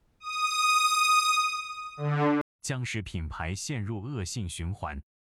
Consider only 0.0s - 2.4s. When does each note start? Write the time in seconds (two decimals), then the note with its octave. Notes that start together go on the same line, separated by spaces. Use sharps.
0.20 D#6
1.97 D3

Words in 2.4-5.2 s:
将使品牌陷入恶性循环，